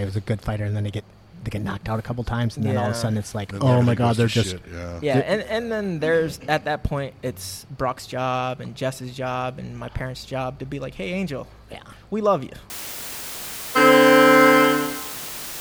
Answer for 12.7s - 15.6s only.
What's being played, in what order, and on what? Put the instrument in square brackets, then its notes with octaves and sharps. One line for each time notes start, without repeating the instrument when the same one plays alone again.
[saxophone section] D3 C4